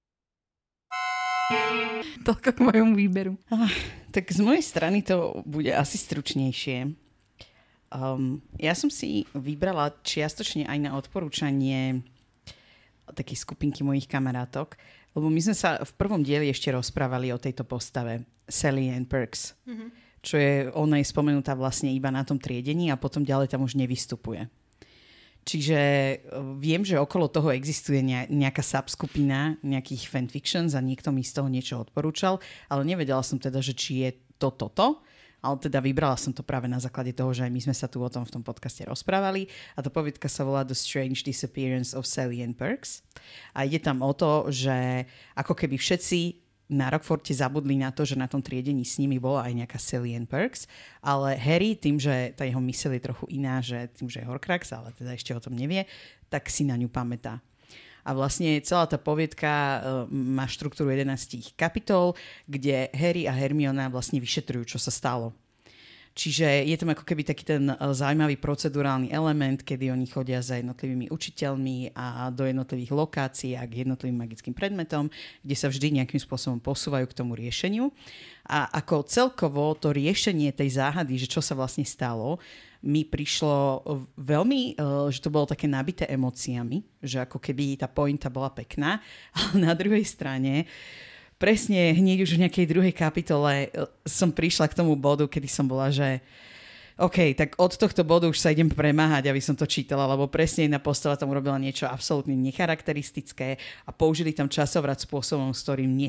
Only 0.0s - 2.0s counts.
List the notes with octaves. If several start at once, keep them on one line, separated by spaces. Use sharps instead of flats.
F#5 C6 E6
A#3 A4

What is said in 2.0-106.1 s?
Toľko k mojom výberu. Ah, tak z mojej strany to bude asi stručnejšie. Um, ja som si vybrala čiastočne aj na odporúčanie takej skupinky mojich kamarátok, lebo my sme sa v prvom dieli ešte rozprávali o tejto postave Sally Ann Perks, mm-hmm. čo je, ona je spomenutá vlastne iba na tom triedení a potom ďalej tam už nevystupuje. Čiže e, viem, že okolo toho existuje nejaká subskupina nejakých fanfictions a niekto mi z toho niečo odporúčal, ale nevedela som teda, že či je to toto. Ale teda vybrala som to práve na základe toho, že aj my sme sa tu o tom v tom podcaste rozprávali. A tá poviedka sa volá The Strange Disappearance of Sally and Perks. A ide tam o to, že ako keby všetci na Rockforte zabudli na to, že na tom triedení s nimi bola aj nejaká Sally and Perks, ale Harry tým, že tá jeho myseľ je trochu iná, že tým, že je Horcrux, ale teda ešte o tom nevie, tak si na ňu pamätá. A vlastne celá tá poviedka uh, má štruktúru 11 kapitol, kde Harry a Hermiona vlastne vyšetrujú, čo sa stalo Čiže je tam ako keby taký ten eh, zaujímavý procedurálny element, kedy oni chodia za jednotlivými učiteľmi a do jednotlivých lokácií a k jednotlivým magickým predmetom, kde sa vždy nejakým spôsobom posúvajú k tomu riešeniu. A ako celkovo to riešenie tej záhady, že čo sa vlastne stalo, mi prišlo veľmi, eh, že to bolo také nabité emóciami, že ako keby tá pointa bola pekná, ale na druhej strane presne hneď už v nejakej druhej kapitole e, som prišla k tomu bodu, kedy som bola, že OK, tak od tohto bodu už sa idem premáhať, aby som to čítala, lebo presne jedna postava tam urobila niečo absolútne necharakteristické a použili tam časovrat spôsobom, s ktorým nie